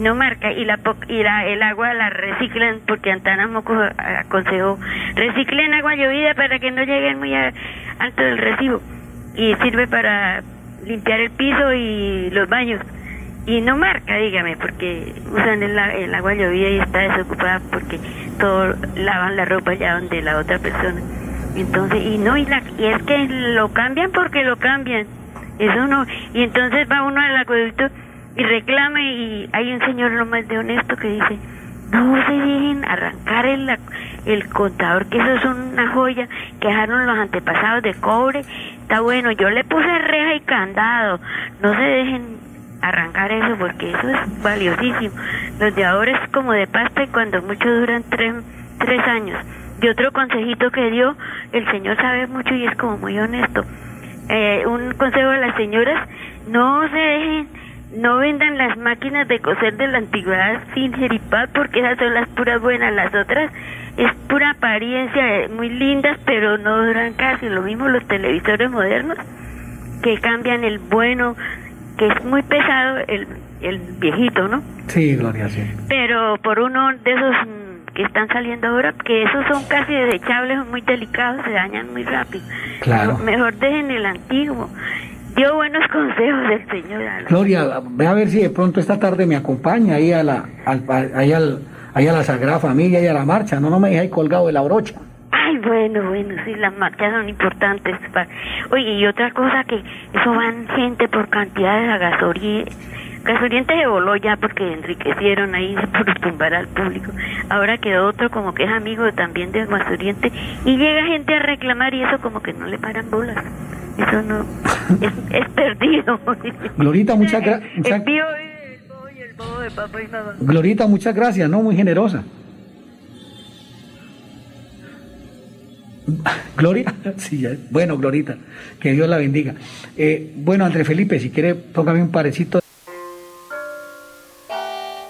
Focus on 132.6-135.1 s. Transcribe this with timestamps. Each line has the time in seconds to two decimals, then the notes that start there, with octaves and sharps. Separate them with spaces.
132.87 F3 C6
133.50 D4 C#5 F6
134.50 A3 G4 A#4 E5 F#5 G#5